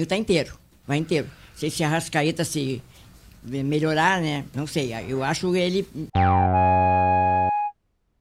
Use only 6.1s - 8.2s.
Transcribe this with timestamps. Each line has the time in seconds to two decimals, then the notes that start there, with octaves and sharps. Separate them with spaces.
6.15 F#2 G5
6.53 G#5